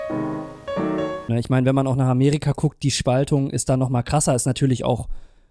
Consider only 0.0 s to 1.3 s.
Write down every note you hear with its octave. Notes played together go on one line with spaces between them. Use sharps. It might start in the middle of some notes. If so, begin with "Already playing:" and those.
Already playing: C#5 D#5
C3 D#3 G#3 B3
C#5
D#3 F#3 A3 D5
C#5